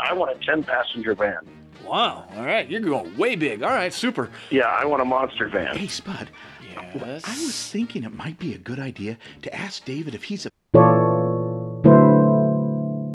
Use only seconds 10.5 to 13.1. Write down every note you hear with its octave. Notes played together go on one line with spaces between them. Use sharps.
A#2 E3 F4 A4 C#5 D5
D3 F#3 A3 E4 B4 C5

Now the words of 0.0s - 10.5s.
I want a 10 passenger van. Wow. All right, you're going way big. All right, super. Yeah, I want a monster van. Hey, Spud. Yes. I was thinking it might be a good idea to ask David if he's a